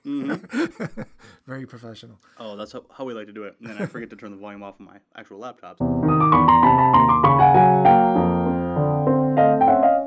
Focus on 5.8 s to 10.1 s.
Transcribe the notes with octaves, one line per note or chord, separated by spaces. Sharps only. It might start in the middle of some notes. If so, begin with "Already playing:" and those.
Already playing: E2 C3
D#3
D#6
D6
E2 B5 C#6
A#5 C6
C3 A5 B5
A5 B5
D#2 A#5 C6
C6 D6
C#3 B5 C#6
F#5 G#5
F#3 F#5 G#5
A#3 F5 G5
F2
C4
D3
C4
A3 D#5 F5
G5
C#4 E5 F#5
D#5 F5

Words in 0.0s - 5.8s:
Mm-hmm. Very professional. Oh, that's how, how we like to do it. And then I forget to turn the volume off on my actual laptop.